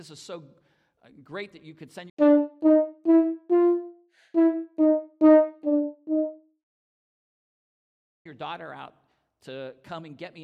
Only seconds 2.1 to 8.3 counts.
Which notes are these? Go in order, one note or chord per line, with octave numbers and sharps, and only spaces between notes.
D4
D#4
E4
F4
E4
D#4
D#4
D4
D#4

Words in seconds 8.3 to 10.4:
your daughter out to come and get me